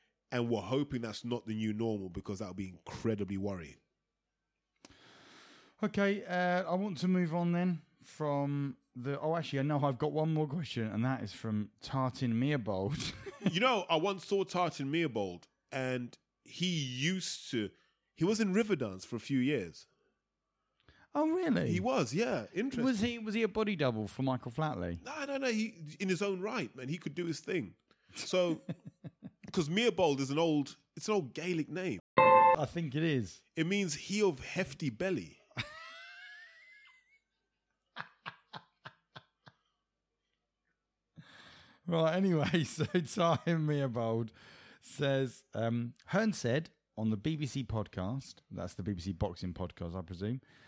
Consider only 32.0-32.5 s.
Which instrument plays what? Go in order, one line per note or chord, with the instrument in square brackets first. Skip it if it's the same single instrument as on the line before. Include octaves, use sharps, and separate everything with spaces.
[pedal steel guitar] C5 [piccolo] A5